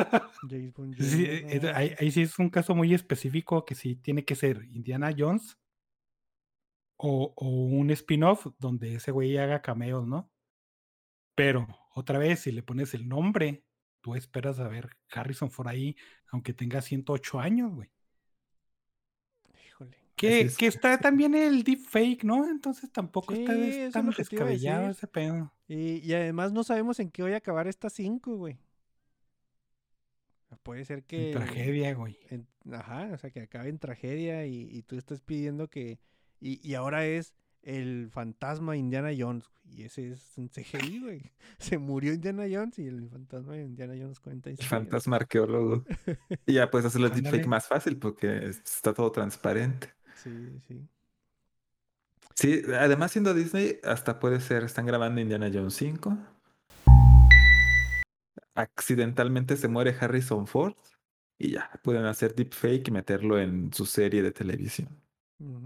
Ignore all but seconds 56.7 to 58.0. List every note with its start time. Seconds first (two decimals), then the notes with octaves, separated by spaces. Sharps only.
56.87 B1
57.31 B6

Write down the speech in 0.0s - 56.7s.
James Bond Jr., eh, ahí, ahí sí es un caso muy específico que sí tiene que ser Indiana Jones o, o un spin-off donde ese güey haga cameos, ¿no? Pero otra vez, si le pones el nombre, tú esperas a ver Harrison por ahí, aunque tenga 108 años, güey. Que, es. que está también el deepfake, ¿no? Entonces tampoco está des- tan descabellado ese pedo. Y, y además no sabemos en qué voy a acabar esta 5, güey. Puede ser que... Tragedia, güey. en- ajá, o sea, que acabe en tragedia y, y tú estás pidiendo que... Y, y ahora es el fantasma Indiana Jones. güey, Y ese es un CGI, güey. Se murió Indiana Jones y el fantasma de Indiana Jones cuenta El fantasma arqueólogo. Y ya puedes hacer el deepfake más fácil porque está todo transparente. Sí, sí. Sí, además siendo Disney, hasta puede ser, están grabando Indiana Jones 5,